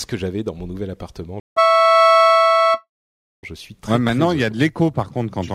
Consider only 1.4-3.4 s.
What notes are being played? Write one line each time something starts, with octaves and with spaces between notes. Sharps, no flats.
E5 C#6